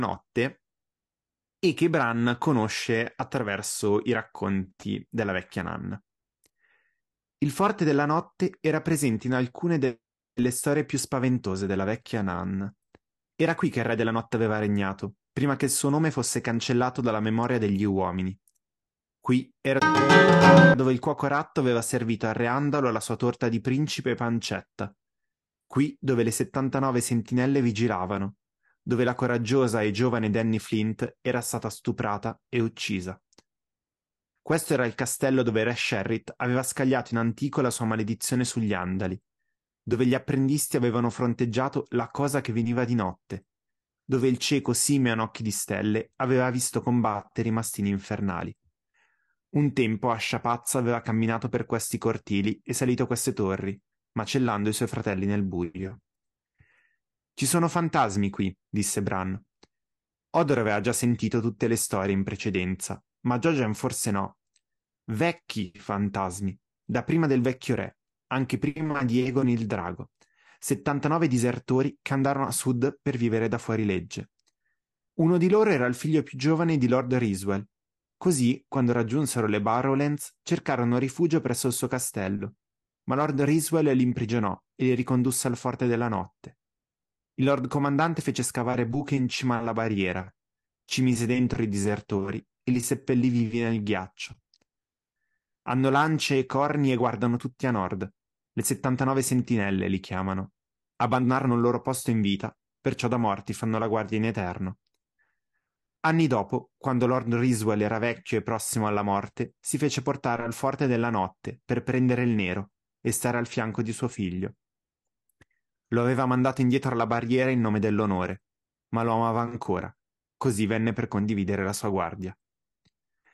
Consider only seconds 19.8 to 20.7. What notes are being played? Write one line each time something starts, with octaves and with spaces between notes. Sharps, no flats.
D#4
C#3 G#4
F#3 A3 G4 G#4 C#5 D5
F3 G3
C#3 E3 F#3 C#4 D#4
C4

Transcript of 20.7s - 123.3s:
dove il cuoco ratto aveva servito a Re Andalo la sua torta di principe e pancetta. Qui dove le 79 sentinelle vigilavano, dove la coraggiosa e giovane Danny Flint era stata stuprata e uccisa. Questo era il castello dove Re Sherrit aveva scagliato in antico la sua maledizione sugli Andali, dove gli apprendisti avevano fronteggiato la cosa che veniva di notte, dove il cieco Simeon Occhi di Stelle aveva visto combattere i mastini infernali. Un tempo Ascia pazza aveva camminato per questi cortili e salito queste torri, macellando i suoi fratelli nel buio. Ci sono fantasmi qui, disse Bran. Odor aveva già sentito tutte le storie in precedenza, ma Jojen forse no. Vecchi fantasmi, da prima del vecchio re, anche prima di Egon il drago. 79 disertori che andarono a sud per vivere da fuori legge. Uno di loro era il figlio più giovane di Lord Riswell. Così, quando raggiunsero le Barrowlands, cercarono rifugio presso il suo castello. Ma Lord Riswell li imprigionò e li ricondusse al Forte della Notte. Il Lord Comandante fece scavare buche in cima alla barriera, ci mise dentro i disertori e li seppellì vivi nel ghiaccio. Hanno lance e corni e guardano tutti a nord. Le 79 sentinelle li chiamano. Abbandonarono il loro posto in vita, perciò da morti fanno la guardia in eterno. Anni dopo, quando Lord Riswell era vecchio e prossimo alla morte, si fece portare al Forte della Notte per prendere il nero e stare al fianco di suo figlio. Lo aveva mandato indietro alla barriera in nome dell'onore, ma lo amava ancora, così venne per condividere la sua guardia.